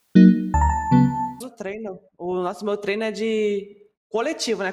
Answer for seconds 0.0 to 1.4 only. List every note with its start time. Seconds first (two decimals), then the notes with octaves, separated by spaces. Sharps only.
0.15 F#3 A#3 D#4
0.54 D2 A5
0.61 A#5
0.70 A5
0.91 C#3 F#3 B3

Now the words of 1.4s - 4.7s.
do treino. O nosso meu treino é de coletivo, né?